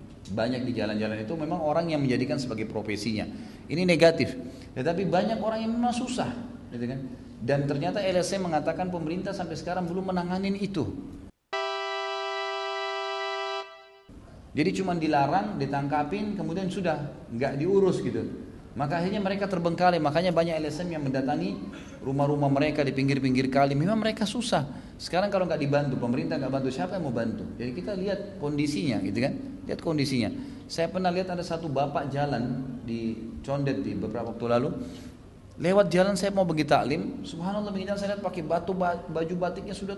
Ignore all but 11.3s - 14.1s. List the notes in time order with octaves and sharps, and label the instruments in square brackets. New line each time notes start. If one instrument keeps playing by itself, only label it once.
[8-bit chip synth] G4 E5 B5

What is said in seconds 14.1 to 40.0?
Jadi cuma dilarang, ditangkapin, kemudian sudah nggak diurus gitu. Maka akhirnya mereka terbengkalai, makanya banyak LSM yang mendatangi rumah-rumah mereka di pinggir-pinggir kali. Memang mereka susah. Sekarang kalau nggak dibantu, pemerintah nggak bantu, siapa yang mau bantu? Jadi kita lihat kondisinya, gitu kan? Lihat kondisinya. Saya pernah lihat ada satu bapak jalan di Condet di beberapa waktu lalu. Lewat jalan saya mau pergi taklim, subhanallah begini saya lihat pakai batu baju batiknya sudah